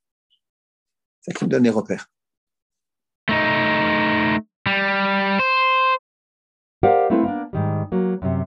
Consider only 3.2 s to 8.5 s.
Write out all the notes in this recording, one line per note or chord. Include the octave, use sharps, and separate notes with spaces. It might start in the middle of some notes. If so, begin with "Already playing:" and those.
A3 D#4
G3
C5
G4 A#4 C5 D5 F5 F#5
A3 A#3 C4 E4 A4 B4
A#3 B3 D4
G#2 D#3 G3
F#3 A#3
F#2 C3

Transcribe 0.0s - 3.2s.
C'est ça qui me donne les repères?